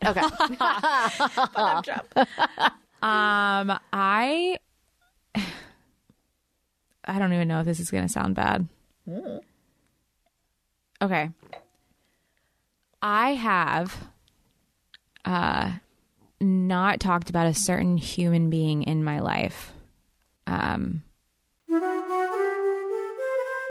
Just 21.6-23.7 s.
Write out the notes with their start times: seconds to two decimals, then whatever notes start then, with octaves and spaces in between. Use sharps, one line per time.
21.69 E4
21.80 F#4
22.07 F#4
22.31 A4
22.35 G4
22.63 G4
22.90 A4
23.17 C5
23.37 B4
23.44 C5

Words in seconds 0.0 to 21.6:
Okay. Um, I I don't even know if this is going to sound bad. Okay. I have uh not talked about a certain human being in my life um